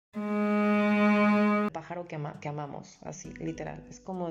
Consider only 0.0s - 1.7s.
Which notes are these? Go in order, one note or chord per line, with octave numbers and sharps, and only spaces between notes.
G#3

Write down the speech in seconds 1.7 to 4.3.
pájaro que, amamos, así, literal. Es como